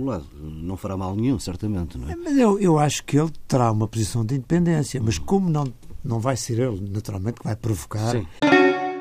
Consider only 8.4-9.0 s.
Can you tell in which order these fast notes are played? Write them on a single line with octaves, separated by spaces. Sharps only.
D4 C#4 F#4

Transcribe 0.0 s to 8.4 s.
lado. Não fará mal nenhum, certamente. Não é? Mas eu, eu acho que ele terá uma posição de independência, mas como não, não vai ser ele, naturalmente, que vai provocar Sim.